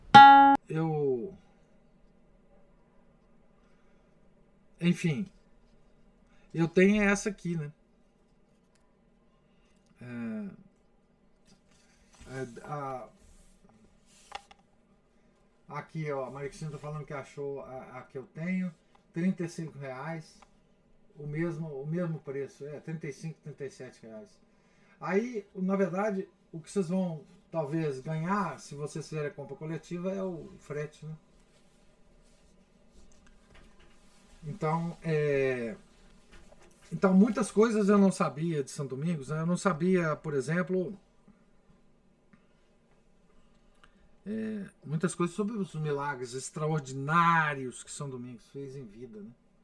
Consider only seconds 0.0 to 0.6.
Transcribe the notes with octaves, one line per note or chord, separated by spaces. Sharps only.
C#4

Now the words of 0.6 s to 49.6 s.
eu. Enfim, eu tenho essa aqui, né? É, é, a, Aqui, ó, a Marixinha tá falando que achou a, a, que eu tenho. 35 reais. O mesmo, o mesmo preço, é 35, 37 reais. Aí, na verdade, o que vocês vão talvez ganhar, se vocês fizerem a compra coletiva, é o frete, né? Então, é, então muitas coisas eu não sabia de São Domingos. Né? Eu não sabia, por exemplo, é, muitas coisas sobre os milagres extraordinários que São Domingos fez em vida. Né?